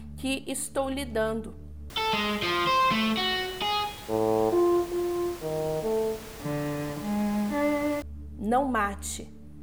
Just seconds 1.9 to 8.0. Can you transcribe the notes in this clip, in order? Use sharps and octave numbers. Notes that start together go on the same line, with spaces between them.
A4
G#3
F3
C5
A3
F#4
G#4
A2
F4
F4
D#3
A3
D3
G#3
D4